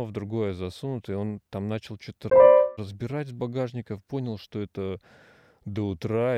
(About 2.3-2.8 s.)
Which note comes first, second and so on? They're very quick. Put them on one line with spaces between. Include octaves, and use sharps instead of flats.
C5 B5 D5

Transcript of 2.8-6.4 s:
разбирать с багажников, понял, что это до утра,